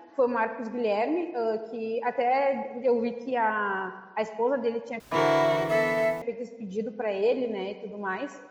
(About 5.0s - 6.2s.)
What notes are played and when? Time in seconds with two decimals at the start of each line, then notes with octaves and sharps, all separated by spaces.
5.11 D3 E3 E4 F#4 A#4 C5
5.70 B3 A4 E5